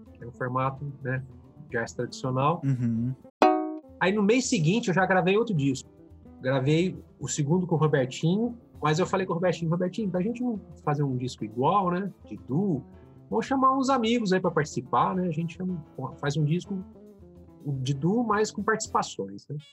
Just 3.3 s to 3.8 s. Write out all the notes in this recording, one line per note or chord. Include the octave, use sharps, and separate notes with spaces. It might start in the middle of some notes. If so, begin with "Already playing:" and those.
D#4 F#4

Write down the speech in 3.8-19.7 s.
Aí no mês seguinte eu já gravei outro disco. Gravei o segundo com o Robertinho, mas eu falei com o Robertinho, Robertinho, pra gente não fazer um disco igual, né? De duo, vamos chamar uns amigos aí para participar, né? A gente chama, faz um disco de duo, mas com participações, né?